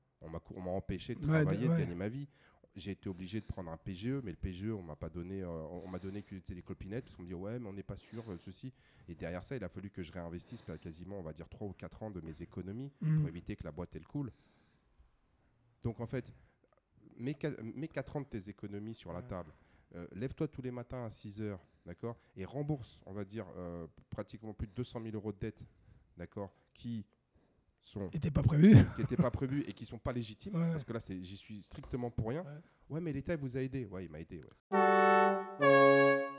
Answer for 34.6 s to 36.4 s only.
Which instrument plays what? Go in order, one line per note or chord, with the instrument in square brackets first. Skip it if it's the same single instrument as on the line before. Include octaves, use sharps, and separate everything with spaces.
[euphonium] G3 [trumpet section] F#4 A4
[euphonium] C#3 [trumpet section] C#5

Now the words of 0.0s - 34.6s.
On m'a empêché de Ouais, travailler, de gagner ma vie. J'ai été obligé de prendre un PGE, mais le PGE on m'a pas donné, euh, on m'a donné que des clopinettes parce qu'on me dit ouais mais on n'est pas sûr euh, ceci. Et derrière ça il a fallu que je réinvestisse bah, quasiment on va dire 3 ou 4 ans de mes économies Mm. pour éviter que la boîte elle coule. Donc en fait mets, qua- mets 4 ans de tes économies sur la table. Euh, Lève-toi tous les matins à 6 heures, d'accord Et rembourse, on va dire, euh, pratiquement plus de 200 000 euros de dettes, d'accord Qui sont était pas prévu. qui n'étaient pas prévus et qui sont pas légitimes, Ouais. parce que là, j'y suis strictement pour rien. Ouais. Ouais, mais l'État il vous a aidé. Ouais, il m'a aidé.